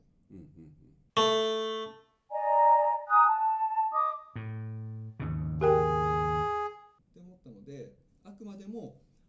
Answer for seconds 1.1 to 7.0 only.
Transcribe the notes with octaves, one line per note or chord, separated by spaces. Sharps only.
A3
D5 D#5 G#5 A#5
G#5 A#5 D#6 F#6
A5
D#5 D6 D#6
A2
D#2 G#2 C#3
G4 G#4 A#4 G5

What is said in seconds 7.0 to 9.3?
て思ったのであくまでも